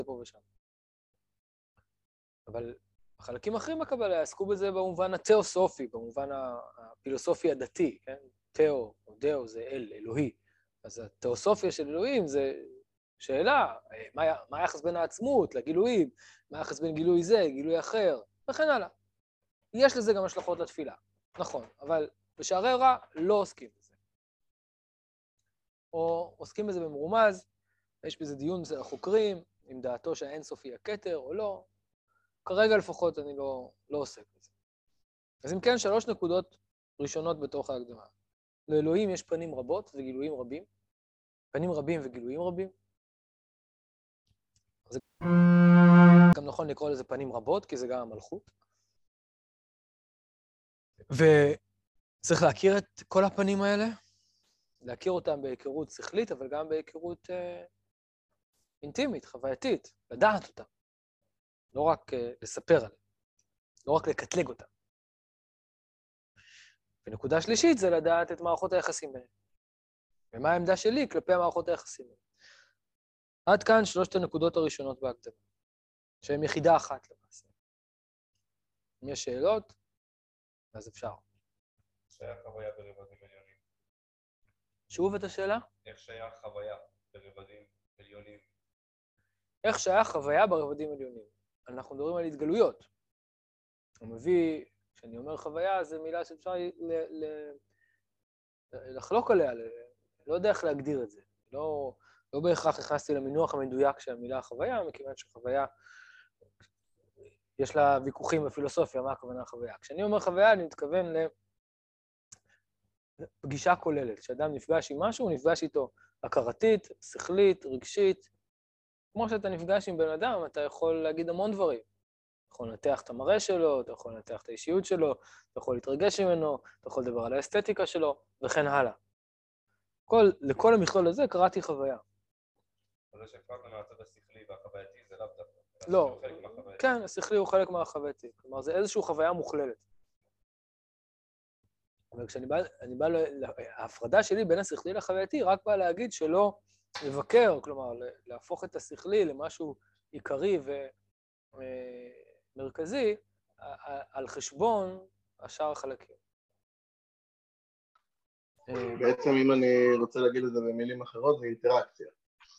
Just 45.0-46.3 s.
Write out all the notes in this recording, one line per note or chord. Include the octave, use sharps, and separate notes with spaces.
F3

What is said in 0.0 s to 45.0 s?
פה ושם. אבל חלקים אחרים בקבלה יעסקו בזה במובן התיאוסופי, במובן הפילוסופי הדתי, כן? תיאו, או דאו זה אל, אלוהי. אז התיאוסופיה של אלוהים זה שאלה, מה היחס בין העצמות לגילויים, מה היחס בין גילוי זה, גילוי אחר, וכן הלאה. יש לזה גם השלכות לתפילה, נכון, אבל בשערי רע לא עוסקים בזה. או עוסקים בזה במרומז, יש בזה דיון אצל החוקרים, אם דעתו שהאינסוף היא הכתר או לא. כרגע לפחות אני לא, לא עוסק בזה. אז אם כן, שלוש נקודות ראשונות בתוך ההקדמה. לאלוהים יש פנים רבות וגילויים רבים, פנים רבים וגילויים רבים. זה